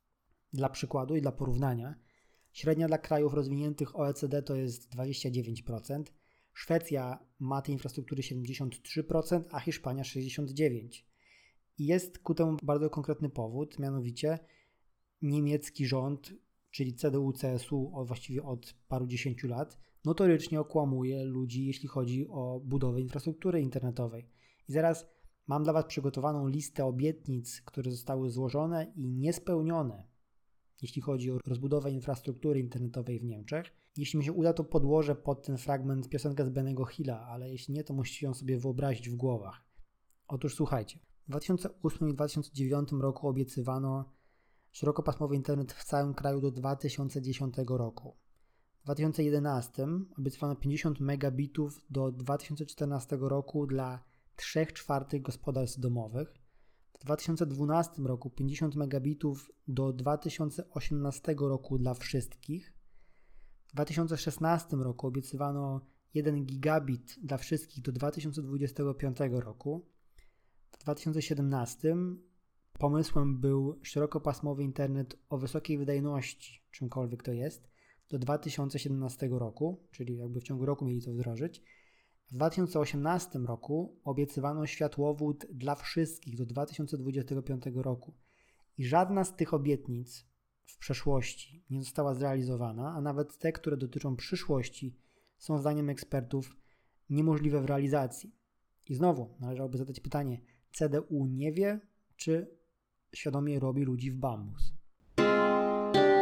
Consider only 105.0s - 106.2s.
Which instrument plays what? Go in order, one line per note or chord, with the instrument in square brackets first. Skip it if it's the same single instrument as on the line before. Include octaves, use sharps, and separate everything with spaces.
[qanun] G#3 C4 F4
D4 G4